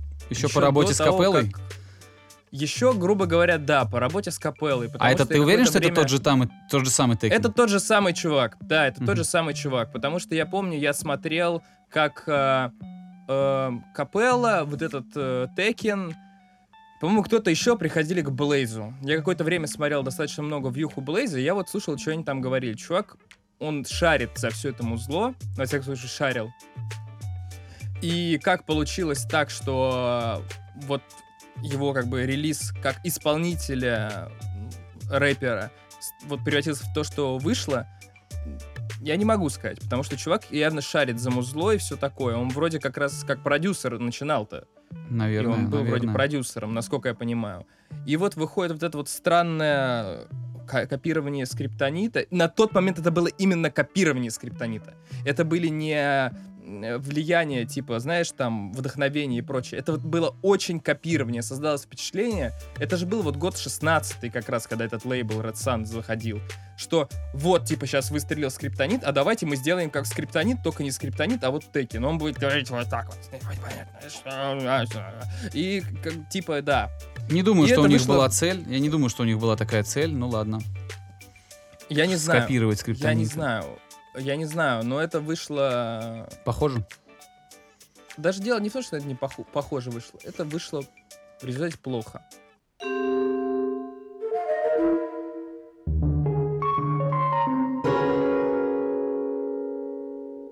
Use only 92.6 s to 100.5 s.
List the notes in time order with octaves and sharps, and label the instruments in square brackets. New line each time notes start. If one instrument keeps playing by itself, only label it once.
[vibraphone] C4 G4 G#4 F5
[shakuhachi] A4
F5
D#5
A#4
E4
[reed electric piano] D#2
D3
G#4
C#6
D3
C#5
C6
A#5
C4
[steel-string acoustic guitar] C#4 F#4 G#4 A#4 B4